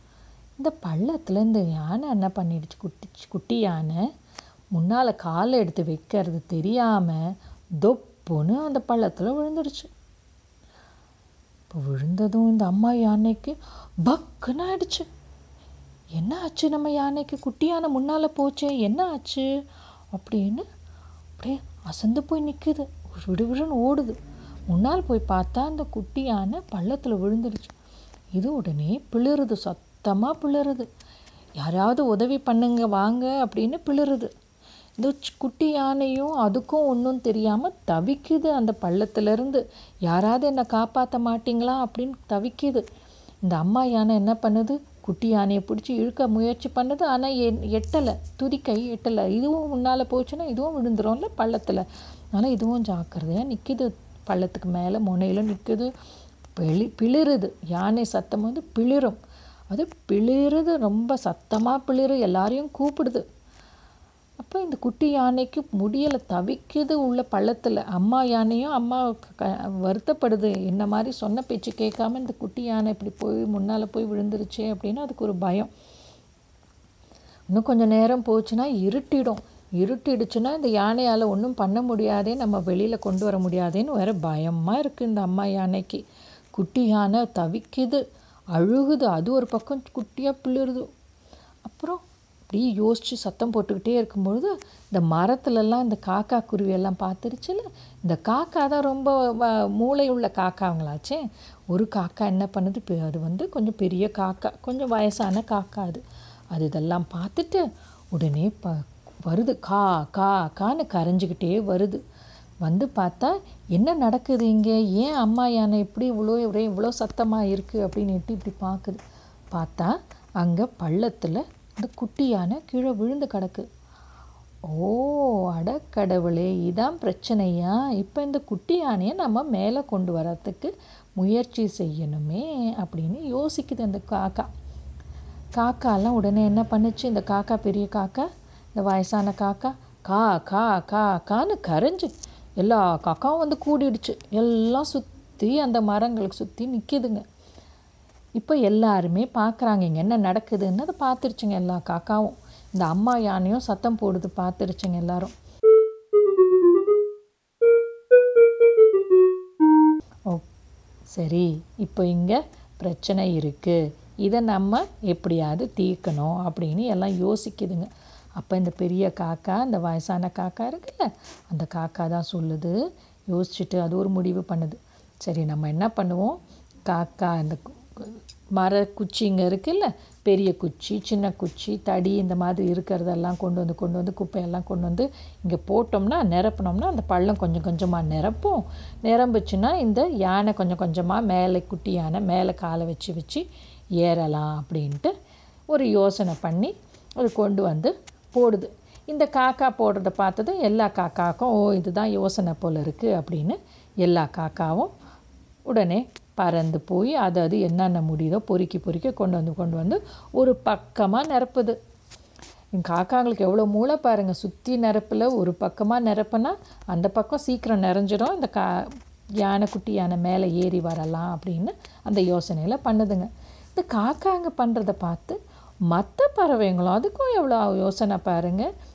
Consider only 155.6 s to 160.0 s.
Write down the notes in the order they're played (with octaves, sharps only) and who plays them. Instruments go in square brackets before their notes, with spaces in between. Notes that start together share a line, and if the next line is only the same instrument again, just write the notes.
[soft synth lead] A4
G#4
G4
F#4
F#4
F4
G4
G#4
A#4
B4
A#4
A#4
A4
G4
F#4
D#4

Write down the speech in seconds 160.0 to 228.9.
ஓ சரி இப்போ இங்கே பிரச்சனை இருக்குது இதை நம்ம எப்படியாவது தீர்க்கணும் அப்படின்னு எல்லாம் யோசிக்குதுங்க. அப்போ இந்த பெரிய காக்கா இந்த வயசான காக்கா இருக்குல்ல அந்த காக்கா தான் சொல்லுது. யோசிச்சுட்டு அது ஒரு முடிவு பண்ணுது. சரி நம்ம என்ன பண்ணுவோம்? காக்கா இந்த கு- மர குச்சிங்க இருக்குல்ல? பெரிய குச்சி சின்ன குச்சி தடி இந்த மாதிரி இருக்கிறதெல்லாம் கொண்டு வந்து கொண்டு வந்து குப்பையெல்லாம் கொண்டு வந்து இங்கே போட்டோம்னா நிரப்பினோம்னா அந்த பள்ளம் கொஞ்சம் கொஞ்சமாக நிரப்பும். நிரம்புச்சுன்னா இந்த யானை கொஞ்சம் கொஞ்சமாக மேலே குட்டி யானை மேலே காலை வச்சு வச்சு ஏறலாம் அப்படின்ட்டு ஒரு யோசனை பண்ணி அது கொண்டு வந்து போடுது. இந்த காக்கா போடுறத பார்த்ததும் எல்லா காக்காக்கும் ஓ இதுதான் யோசனை போல் இருக்குது அப்படின்னு எல்லா காக்காவும் உடனே பறந்து போய் அது அது என்னென்ன முடியுதோ பொறுக்கி பொறுக்கி கொண்டு வந்து கொண்டு வந்து ஒரு பக்கமாக நிரப்புது. என் காக்காங்களுக்கு எவ்வளோ மூளை பாருங்கள் சுற்றி நிரப்பில் ஒரு பக்கமாக நிரப்புனா அந்த பக்கம் சீக்கிரம் நிறைஞ்சிடும் இந்த கா யானைக்குட்டி யானை மேலே ஏறி வரலாம் அப்படின்னு அந்த யோசனையில் பண்ணுதுங்க. இந்த காக்காங்க பண்ணுறத பார்த்து மற்ற பறவைங்களும் அதுக்கும் எவ்வளோ யோசனை பாருங்கள்